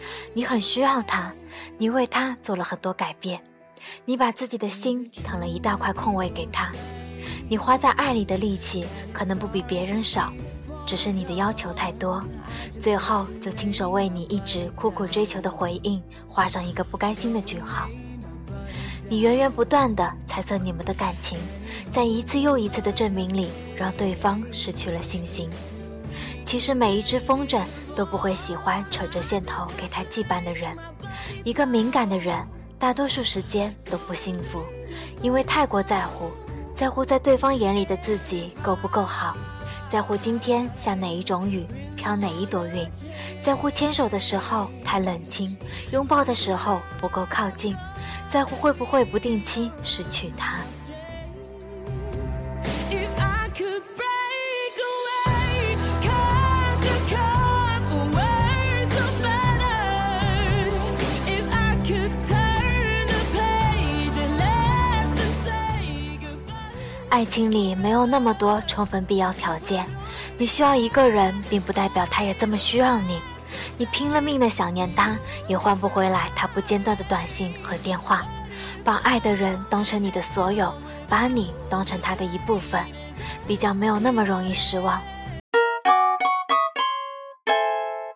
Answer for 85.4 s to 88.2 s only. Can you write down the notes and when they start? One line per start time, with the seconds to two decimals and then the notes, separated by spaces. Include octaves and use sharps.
85.54 A#4 E5
85.85 F#4 G5 G#5 D6
86.20 F#5 C#6
86.49 E5 C#6 D#6
86.76 C#5 C6
87.47 A4 C5 E5 G#5